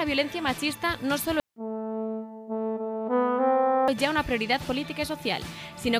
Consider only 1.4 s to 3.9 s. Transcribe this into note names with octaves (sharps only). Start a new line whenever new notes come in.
A3
A3
A3
B3
C4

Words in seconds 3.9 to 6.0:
es ya una prioridad política y social, sino